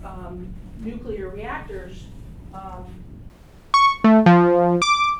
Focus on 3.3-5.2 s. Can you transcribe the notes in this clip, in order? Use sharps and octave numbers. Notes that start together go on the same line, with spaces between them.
C#6
A3
F3
D6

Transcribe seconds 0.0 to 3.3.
um, nuclear reactors. Um,